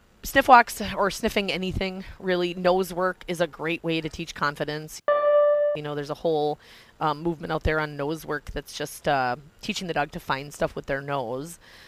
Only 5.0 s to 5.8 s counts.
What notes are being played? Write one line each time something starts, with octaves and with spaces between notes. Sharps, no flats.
D5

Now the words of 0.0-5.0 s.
sniff walks or sniffing anything really nose work is a great way to teach confidence